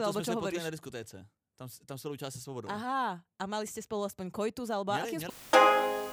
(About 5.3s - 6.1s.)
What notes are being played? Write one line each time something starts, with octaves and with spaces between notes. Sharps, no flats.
G#3 C4 G#4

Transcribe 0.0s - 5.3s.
to Alebo čo hovoríš? na diskotéce. Tam, tam se loučila se svobodou. Aha, a mali ste spolu aspoň koitus, alebo Mieli, akým mieli.